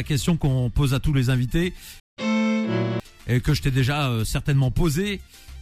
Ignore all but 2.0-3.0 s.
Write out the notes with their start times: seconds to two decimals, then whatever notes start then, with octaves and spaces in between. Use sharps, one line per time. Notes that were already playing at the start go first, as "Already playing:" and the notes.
2.18 A3 A4 C5
2.67 A#2 F#3 E4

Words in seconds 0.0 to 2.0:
question qu'on pose à tous les invités